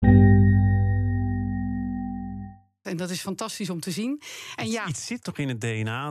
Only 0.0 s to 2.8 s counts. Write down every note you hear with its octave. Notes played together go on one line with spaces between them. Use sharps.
A1 G2 G3 B3 G5 A#6